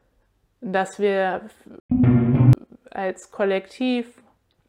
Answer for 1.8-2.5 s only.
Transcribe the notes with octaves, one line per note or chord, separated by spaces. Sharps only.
B3
B2 A#3
B2 D4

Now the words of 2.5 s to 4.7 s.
als Kollektiv